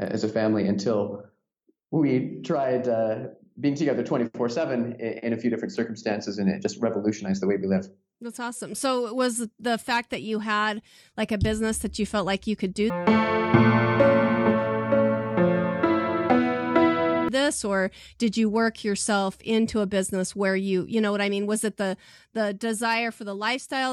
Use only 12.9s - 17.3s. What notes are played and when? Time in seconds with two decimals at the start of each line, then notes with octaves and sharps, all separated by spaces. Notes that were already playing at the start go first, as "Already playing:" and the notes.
Already playing: F3
13.07 A3
13.54 A#2
14.00 C#4
14.46 A3
14.92 C#4
15.37 F3
15.83 E4
16.30 B3
16.76 E4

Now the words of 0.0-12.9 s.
as a family until we tried uh, being together 24 7 in a few different circumstances and it just revolutionized the way we live. That's awesome. So was the fact that you had like a business that you felt like you could do